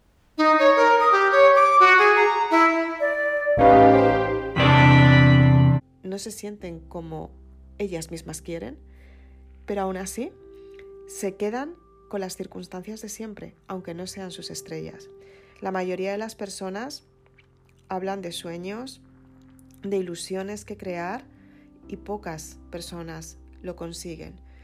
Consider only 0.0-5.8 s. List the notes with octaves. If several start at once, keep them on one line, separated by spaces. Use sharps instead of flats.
D#4
C#5
A#4
D#6
G4
C#5
D6
F#4
G#4
A#5
E4
D5
A1 C#4 D#4 G4 B4 F5
C5
E2 C3 D4 D5 B5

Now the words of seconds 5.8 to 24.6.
no se sienten como ellas mismas quieren, pero aún así se quedan con las circunstancias de siempre, aunque no sean sus estrellas. La mayoría de las personas hablan de sueños, de ilusiones que crear y pocas personas lo consiguen,